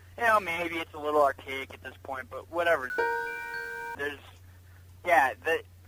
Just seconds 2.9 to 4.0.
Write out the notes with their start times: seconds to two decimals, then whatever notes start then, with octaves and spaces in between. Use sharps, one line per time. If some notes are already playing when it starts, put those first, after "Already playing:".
Already playing: F#6
2.98 A#4 G6
3.27 D7
3.54 G6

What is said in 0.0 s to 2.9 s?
You know, maybe it's a little archaic at this point, but whatever.